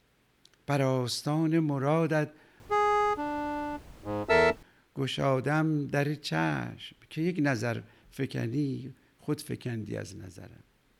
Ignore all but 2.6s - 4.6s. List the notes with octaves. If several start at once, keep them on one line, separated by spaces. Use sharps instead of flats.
G#4
D4
G#2
E2 A4 A#4 E5 A5 E6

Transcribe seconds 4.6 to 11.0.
گشادم در چشم که یک نظر فکنی خود فکندی از نظرم.